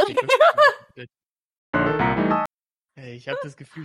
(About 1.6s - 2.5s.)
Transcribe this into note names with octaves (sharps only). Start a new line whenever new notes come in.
A#1 D3 D#4 C#5 C6 F#6
D#3 A4
C2 A#2 F#5 A#5 B6 C#7
E3 G3 A3 D#4
D#5 G#5 A5 C#6 D#6 E6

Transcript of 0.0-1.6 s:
steht wirklich-